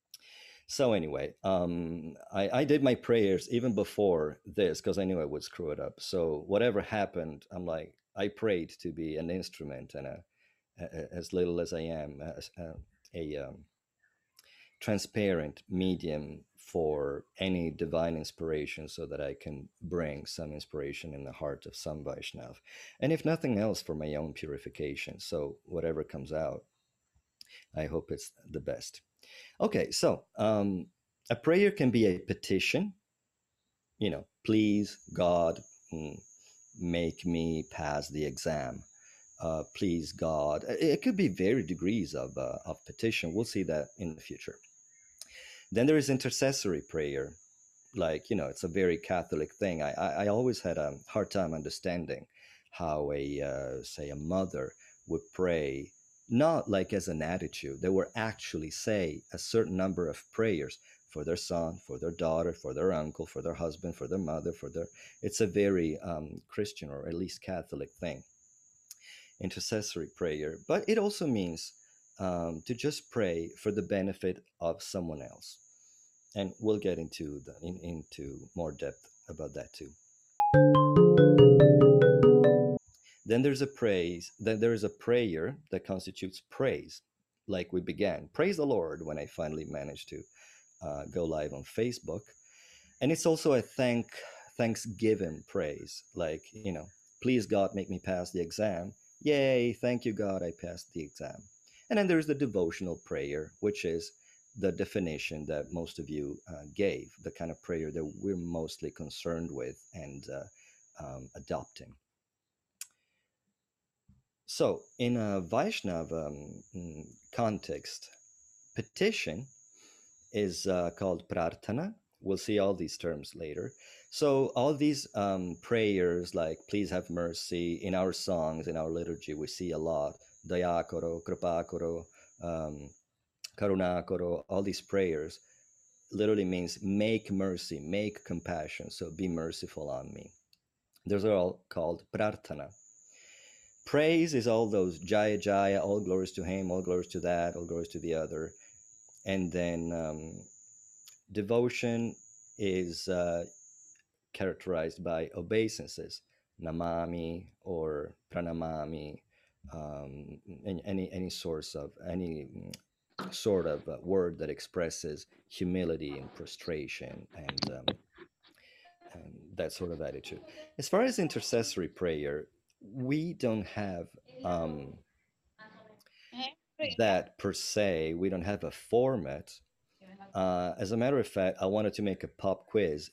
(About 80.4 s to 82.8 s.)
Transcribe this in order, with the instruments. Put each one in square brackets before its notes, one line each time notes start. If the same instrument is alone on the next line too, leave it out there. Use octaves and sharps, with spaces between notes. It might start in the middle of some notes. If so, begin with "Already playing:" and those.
Already playing: [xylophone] G#5
[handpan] D3 [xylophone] C5
[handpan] D3 [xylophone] C6
[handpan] F3 [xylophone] G#4
[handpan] D3 [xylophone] B4
[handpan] C3 [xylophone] G#4
[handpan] D3 [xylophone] D5
[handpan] C4 [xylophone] G#4
[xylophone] B4
[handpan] B3 [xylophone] G#4
[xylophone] D5